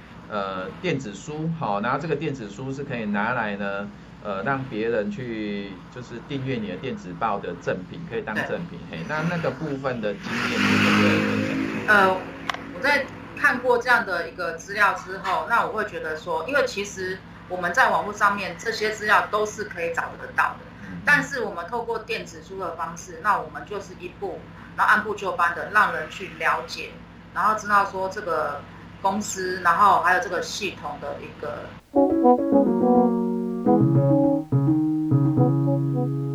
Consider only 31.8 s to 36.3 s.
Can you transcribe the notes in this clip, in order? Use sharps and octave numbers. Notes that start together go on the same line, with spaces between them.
C#4 D#4 F#4
C#4 E4
B3
C#4 E4
G#3 B3 C#4
F#3 A#3
F#3 A#3 B3
F#3 A#3
E3 G#3 B3
C#3 E3
C#3 C#4
D#3
D#3
C#3
D#3
C#3
D#3
C#3 E3 B3
C#4
B3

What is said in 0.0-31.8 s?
呃电子书，好，然后这个电子书是可以拿来呢，呃，让别人去就是订阅你的电子报的赠品，可以当赠品。嘿，那那个部分的经验对不对？呃，我在看过这样的一个资料之后，那我会觉得说，因为其实。我们在网络上面这些资料都是可以找得到的，但是我们透过电子书的方式，那我们就是一步，然后按部就班的让人去了解，然后知道说这个公司，然后还有这个系统的一个